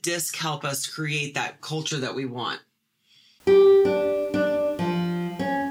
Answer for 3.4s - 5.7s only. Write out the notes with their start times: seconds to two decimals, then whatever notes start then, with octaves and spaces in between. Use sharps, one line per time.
3.47 G4
3.85 D4
4.34 D4
4.79 F3
5.39 C#4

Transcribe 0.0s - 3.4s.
disc help us create that culture that we want?